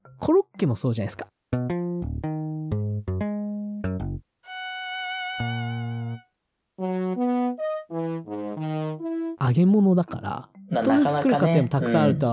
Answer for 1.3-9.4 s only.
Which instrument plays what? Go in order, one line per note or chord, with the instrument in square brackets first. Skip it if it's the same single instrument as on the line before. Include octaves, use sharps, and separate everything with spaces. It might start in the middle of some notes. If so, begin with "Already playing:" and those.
[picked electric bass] B2
F3
D1
D#3
G#2
F#2
G#3
F#2
F#1
[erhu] F#5
[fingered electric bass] A#2
[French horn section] F#3
B3
D#5
E3
G#2
D#3
E4